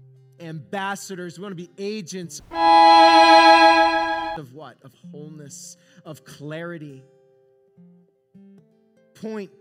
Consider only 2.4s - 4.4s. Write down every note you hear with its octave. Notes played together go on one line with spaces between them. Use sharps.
E4 G#5